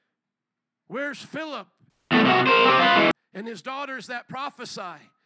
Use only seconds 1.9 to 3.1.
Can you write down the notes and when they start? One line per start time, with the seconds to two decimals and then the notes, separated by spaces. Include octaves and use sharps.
2.12 E2 A3
2.25 C3 F#4
2.47 A#4 C5
2.65 C4 G4
2.79 F4 B4
2.96 E3 G#3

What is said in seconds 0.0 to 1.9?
Where's Philip